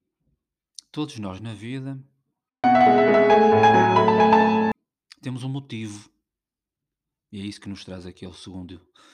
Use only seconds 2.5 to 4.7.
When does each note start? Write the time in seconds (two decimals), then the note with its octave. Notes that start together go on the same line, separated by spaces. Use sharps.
2.64 B2 F#5
2.75 E5
2.81 F#5
2.86 G#3
2.98 E5
3.08 G#3
3.14 E5
3.30 A3 G#5
3.52 A2
3.63 G#5
3.74 F#3
3.96 A3 B5
4.08 A5
4.18 A3 G#5
4.33 A5
4.40 A3